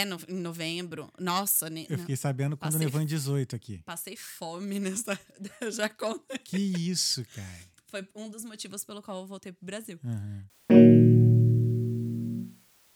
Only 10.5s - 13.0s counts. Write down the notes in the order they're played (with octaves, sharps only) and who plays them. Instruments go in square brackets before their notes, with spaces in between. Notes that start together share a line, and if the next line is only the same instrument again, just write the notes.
[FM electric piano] A#2 D#3 F#3